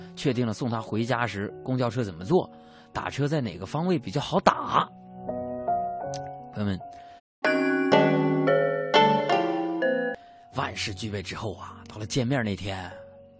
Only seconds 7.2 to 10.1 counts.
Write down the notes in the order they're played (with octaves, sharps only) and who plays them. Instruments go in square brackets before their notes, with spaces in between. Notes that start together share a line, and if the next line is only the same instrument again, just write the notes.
[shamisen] D#3 [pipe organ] C4 C#4 F#4 [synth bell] F#6 G#6 D7
[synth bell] D#3 D#5 [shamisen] G#3 D4
[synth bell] G#4 C#5
[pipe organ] D3 G3 A3 [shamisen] D4 A4
[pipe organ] F3 E4 [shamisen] F4 G4
[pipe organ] A#3 C4 B4 [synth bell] C5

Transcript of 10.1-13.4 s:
万事俱备之后啊，到了见面那天，